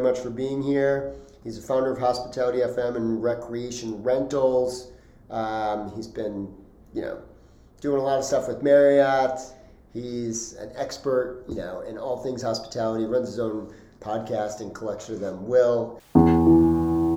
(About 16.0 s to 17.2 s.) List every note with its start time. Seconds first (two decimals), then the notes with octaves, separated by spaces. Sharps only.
16.15 E2
16.46 E3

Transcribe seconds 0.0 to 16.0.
much for being here. He's the founder of Hospitality FM and Recreation Rentals. Um, he's been, you know, doing a lot of stuff with Marriott. He's an expert, you know, in all things hospitality. Runs his own podcast and collection of them. Will,